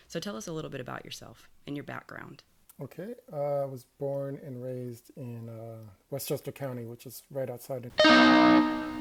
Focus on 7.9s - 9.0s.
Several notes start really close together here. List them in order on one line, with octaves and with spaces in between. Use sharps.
D#5 D#4 B3